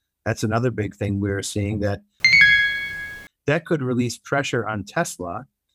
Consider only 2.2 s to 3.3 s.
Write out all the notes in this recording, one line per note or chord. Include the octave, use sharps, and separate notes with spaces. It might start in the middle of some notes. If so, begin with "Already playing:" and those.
C7
C#7
G#6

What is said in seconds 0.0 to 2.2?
That's another big thing we're seeing that